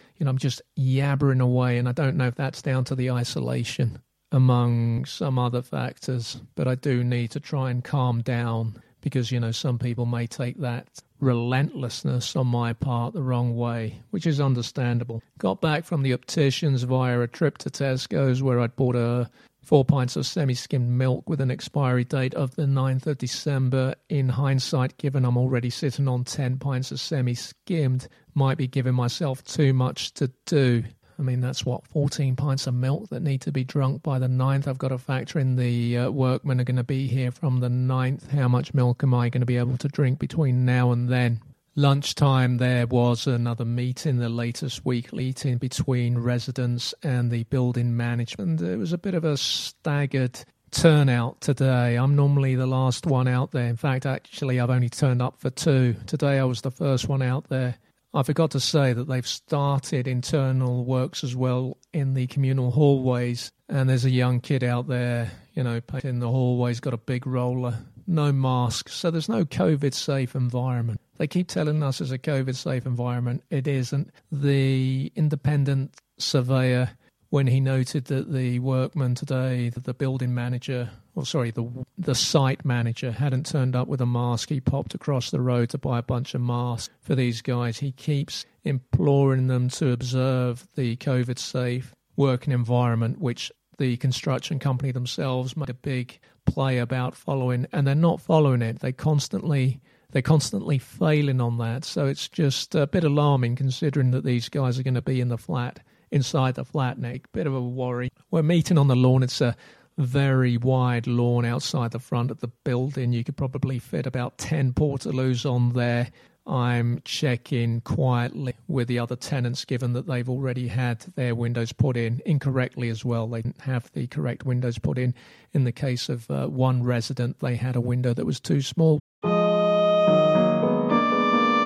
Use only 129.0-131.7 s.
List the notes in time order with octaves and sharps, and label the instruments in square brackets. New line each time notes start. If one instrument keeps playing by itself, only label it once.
[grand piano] F3 G#3 [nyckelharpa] D#5
[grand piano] D#3 F#3
F#3 A#3
G#3 B3
[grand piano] A#3 D4 [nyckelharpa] D5
[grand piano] G#3 B3
A#3 D4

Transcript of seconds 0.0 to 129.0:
You know, I'm just yabbering away, and I don't know if that's down to the isolation among some other factors, but I do need to try and calm down because, you know, some people may take that relentlessness on my part the wrong way, which is understandable. Got back from the opticians via a trip to Tesco's where I'd bought a four pints of semi skimmed milk with an expiry date of the 9th of December. In hindsight, given I'm already sitting on 10 pints of semi skimmed, might be giving myself too much to do. I mean, that's what, 14 pints of milk that need to be drunk by the 9th. I've got to factor in the uh, workmen are going to be here from the 9th. How much milk am I going to be able to drink between now and then? Lunchtime there was another meeting, the latest weekly meeting between residents and the building management. It was a bit of a staggered turnout today. I'm normally the last one out there. In fact, actually, I've only turned up for two. Today I was the first one out there. I forgot to say that they've started internal works as well in the communal hallways. And there's a young kid out there, you know, in the hallways, got a big roller no masks, so there's no COVID safe environment. They keep telling us it's a COVID safe environment. It isn't. The independent surveyor, when he noted that the workman today, the building manager, or sorry, the the site manager hadn't turned up with a mask, he popped across the road to buy a bunch of masks for these guys. He keeps imploring them to observe the COVID safe working environment, which the construction company themselves made a big play about following, and they're not following it. They constantly they're constantly failing on that. So it's just a bit alarming considering that these guys are going to be in the flat inside the flat neck. Bit of a worry. We're meeting on the lawn. It's a very wide lawn outside the front of the building. You could probably fit about ten portaloos on there. I'm checking quietly with the other tenants, given that they've already had their windows put in incorrectly as well. They didn't have the correct windows put in. In the case of uh, one resident, they had a window that was too small